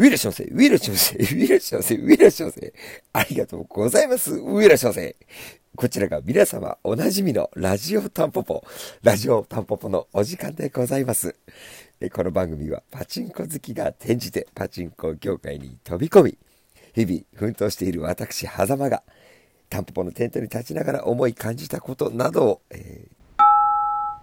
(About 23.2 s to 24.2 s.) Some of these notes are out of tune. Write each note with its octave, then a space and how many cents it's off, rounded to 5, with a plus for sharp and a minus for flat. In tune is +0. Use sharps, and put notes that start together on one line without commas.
G#5 +0 E6 +0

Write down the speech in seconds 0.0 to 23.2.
ウィラションセ、ウィラションセ、ウィラションセ、ウィラションセ。ありがとうございます。ウィラションセ。こちらが皆様おなじみのラジオタンポポ、ラジオタンポポのお時間でございます。この番組はパチンコ好きが転じてパチンコ業界に飛び込み、日々奮闘している私、狭間が、タンポポのテントに立ちながら思い感じたことなどを、えー、